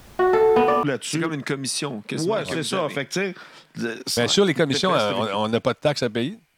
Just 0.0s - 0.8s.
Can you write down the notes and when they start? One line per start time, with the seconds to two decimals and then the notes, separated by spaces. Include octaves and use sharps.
0.19 F#4
0.33 A4
0.56 B3
0.68 D5